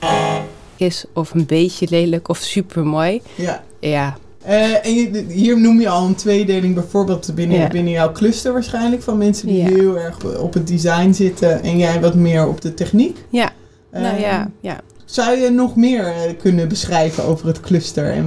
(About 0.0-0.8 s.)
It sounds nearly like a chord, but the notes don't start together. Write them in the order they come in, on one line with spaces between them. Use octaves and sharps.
E3 D#3 C#4 G#2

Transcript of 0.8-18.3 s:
is of een beetje lelijk of super mooi. ja. Ja, Eh, en je, hier noem je al een tweedeling bijvoorbeeld binnen, binnen jouw cluster waarschijnlijk van mensen die heel erg op het design zitten en jij wat meer op de techniek. ja. Nou Eh, ja, ja. Zou je nog meer eh, kunnen beschrijven over het cluster en